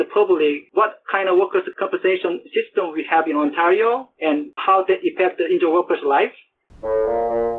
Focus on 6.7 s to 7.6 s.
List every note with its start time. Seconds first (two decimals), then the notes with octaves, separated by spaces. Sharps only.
6.83 A2
7.06 A#2
7.29 A#2